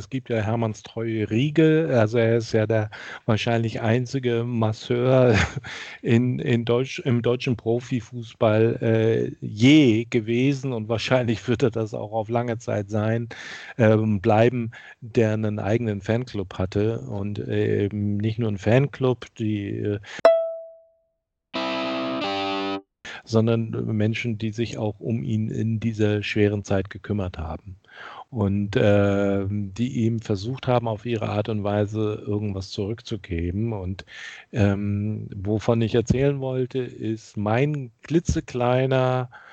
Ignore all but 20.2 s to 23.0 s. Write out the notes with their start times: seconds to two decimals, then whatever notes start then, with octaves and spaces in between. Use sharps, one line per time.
20.25 E5
21.55 C4 E4
22.21 D4 G4